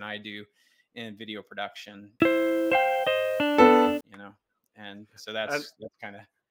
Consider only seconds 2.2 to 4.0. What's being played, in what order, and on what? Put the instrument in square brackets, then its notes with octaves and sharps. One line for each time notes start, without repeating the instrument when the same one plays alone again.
[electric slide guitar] E4 C5
C5 F5 G5
C5 D#5
D4
[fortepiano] B3 A4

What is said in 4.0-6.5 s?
You know, and so that's that's kind of.